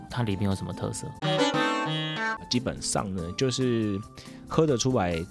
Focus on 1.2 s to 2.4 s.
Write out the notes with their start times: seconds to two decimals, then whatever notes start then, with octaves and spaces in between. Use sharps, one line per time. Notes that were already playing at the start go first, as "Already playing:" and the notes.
1.22 D#3 F#3
1.38 C#4 D4 B4
1.54 A3 C4 D#4
1.85 D#3
2.16 A3